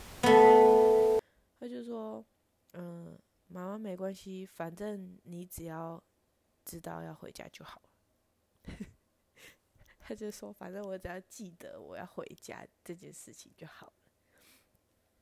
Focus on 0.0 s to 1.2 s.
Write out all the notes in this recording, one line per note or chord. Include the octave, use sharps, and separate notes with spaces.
A3 B3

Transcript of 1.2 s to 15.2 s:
他就说，嗯，妈妈没关系，反正你只要。知道要回家就好了，他就说：“反正我只要记得我要回家这件事情就好了。”